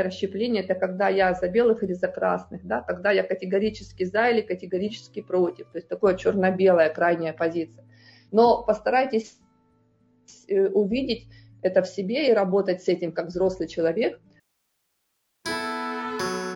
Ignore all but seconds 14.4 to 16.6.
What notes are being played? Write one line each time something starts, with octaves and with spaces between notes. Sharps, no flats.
B3 E4 A4
F#3